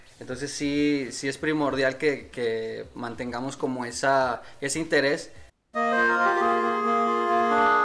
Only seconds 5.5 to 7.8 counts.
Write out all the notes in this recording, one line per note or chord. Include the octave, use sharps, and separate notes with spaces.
A#3 D#5
C5
F4
A#4
F4
G4
G4
A#3 G#4
A#3
A#3
F4
A#3
D4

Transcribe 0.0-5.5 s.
Entonces sí, sí es primordial que, que mantengamos como esa, ese interés